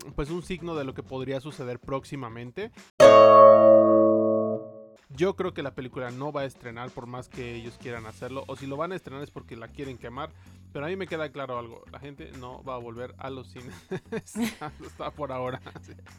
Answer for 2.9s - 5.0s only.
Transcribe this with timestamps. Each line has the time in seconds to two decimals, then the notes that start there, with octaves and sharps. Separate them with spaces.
3.00 A2 C#5 D#5